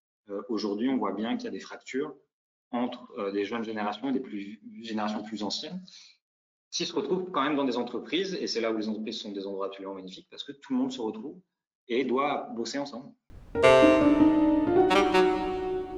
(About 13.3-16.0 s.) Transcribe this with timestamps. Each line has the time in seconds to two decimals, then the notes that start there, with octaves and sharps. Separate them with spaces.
13.55 A#4
13.63 C3 A4
13.82 D#4
14.01 D4
14.20 D#4
14.67 F4
14.76 F#4
14.90 F#3
14.95 G3
15.14 F#3